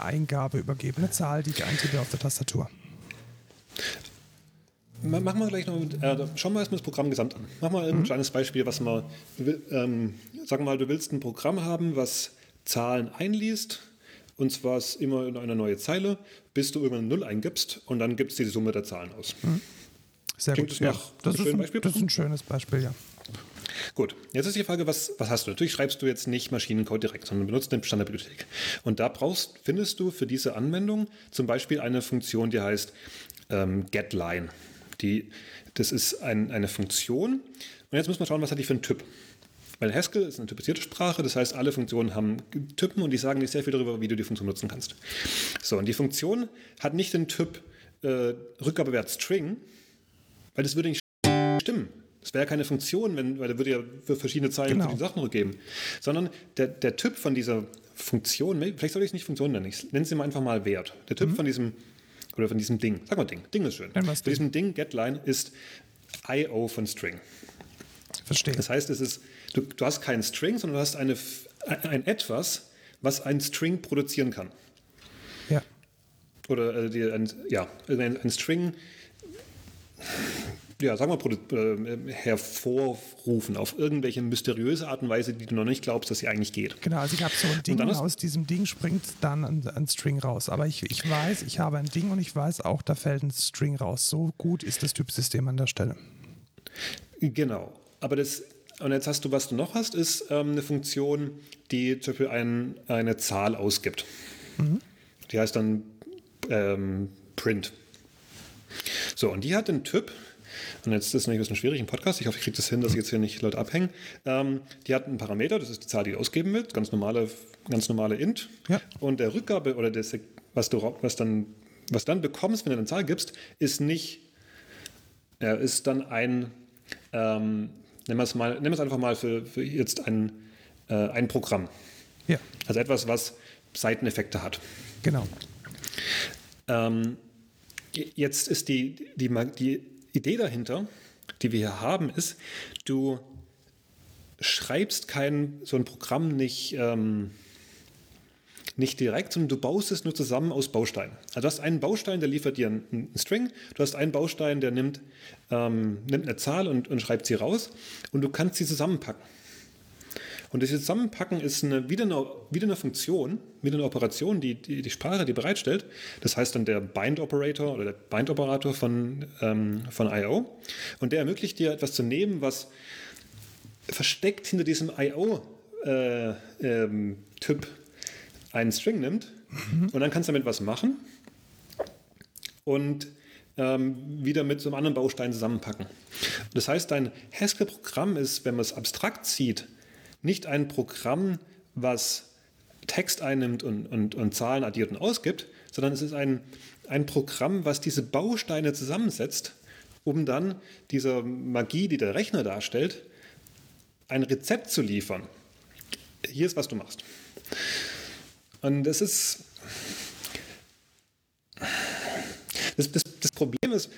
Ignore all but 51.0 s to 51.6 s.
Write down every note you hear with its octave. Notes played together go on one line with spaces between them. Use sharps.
D3 G4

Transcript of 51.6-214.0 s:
stimmen. Das wäre ja keine Funktion, wenn, weil da würde ja für verschiedene Zeilen genau. die Sachen rückgeben. Sondern der, der Typ von dieser Funktion, vielleicht soll ich es nicht Funktion nennen, ich nenne es immer einfach mal Wert. Der Typ mhm. von diesem oder von diesem Ding. Sag mal Ding. Ding ist schön. Von diesem Ding, getLine, ist IO von String. Verstehe. Das heißt, es ist, du, du hast keinen String, sondern du hast eine, ein etwas, was ein String produzieren kann. Ja. Oder äh, die, ein, ja, ein, ein String ja, sagen wir, äh, hervorrufen auf irgendwelche mysteriöse Art und Weise, die du noch nicht glaubst, dass sie eigentlich geht. Genau, also ich habe so ein Ding, aus diesem Ding springt dann ein, ein, String raus. Aber ich, ich weiß, ich habe ein Ding und ich weiß auch, da fällt ein String raus. So gut ist das Typsystem an der Stelle. Genau, aber das und jetzt hast du, was du noch hast, ist ähm, eine Funktion, die zum Beispiel ein, eine Zahl ausgibt. Mhm. Die heißt dann ähm, print. So, und die hat einen Typ, und jetzt ist es ein bisschen schwierig im Podcast. Ich hoffe, ich kriege das hin, dass jetzt hier nicht Leute abhängen. Ähm, die hat einen Parameter, das ist die Zahl, die du ausgeben willst, ganz normale, ganz normale Int. Ja. Und der Rückgabe oder das, was du was dann, was dann bekommst, wenn du eine Zahl gibst, ist nicht, ja, ist dann ein, ähm, nehmen wir es mal, nehmen wir es einfach mal für, für jetzt ein, äh, ein Programm. Ja. Also etwas, was Seiteneffekte hat. Genau. Ähm, jetzt ist die, die, die Idee dahinter, die wir hier haben, ist, du schreibst kein so ein Programm nicht, ähm, nicht direkt, sondern du baust es nur zusammen aus Bausteinen. Also du hast einen Baustein, der liefert dir einen, String, du hast einen Baustein, der nimmt, ähm, nimmt eine Zahl und, und schreibt sie raus und du kannst sie zusammenpacken. Und das Zusammenpacken ist eine, wieder, eine, wieder eine Funktion, wieder eine Operation, die, die die Sprache die bereitstellt. Das heißt dann der Bind-Operator oder der Bind-Operator von, ähm, von I.O. Und der ermöglicht dir etwas zu nehmen, was versteckt hinter diesem I.O. Äh, ähm, einen String nimmt mhm. und dann kannst du damit was machen und ähm, wieder mit so einem anderen Baustein zusammenpacken. Das heißt, dein Haskell-Programm ist, wenn man es abstrakt sieht, nicht ein Programm, was Text einnimmt und, und, und Zahlen addiert und ausgibt, sondern es ist ein, ein Programm, was diese Bausteine zusammensetzt, um dann dieser Magie, die der Rechner darstellt, ein Rezept zu liefern. Hier ist, was du machst. Und das ist. Das, das, das Problem ist,